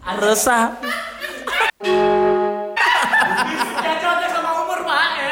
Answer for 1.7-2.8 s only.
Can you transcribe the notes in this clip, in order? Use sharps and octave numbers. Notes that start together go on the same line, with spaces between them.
G#3 F#4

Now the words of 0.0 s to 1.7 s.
Resah.